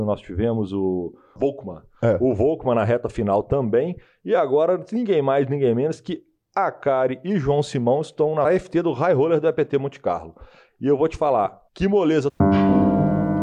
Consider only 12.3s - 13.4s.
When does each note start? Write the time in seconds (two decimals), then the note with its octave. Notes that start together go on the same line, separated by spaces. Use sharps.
12.40 G2
12.68 G#1
12.97 D#3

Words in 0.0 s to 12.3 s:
nós tivemos o Volkman, é. o Volkman na reta final também. E agora, ninguém mais, ninguém menos que Akari e João Simão estão na FT do High Roller do EPT Monte Carlo. E eu vou te falar, que moleza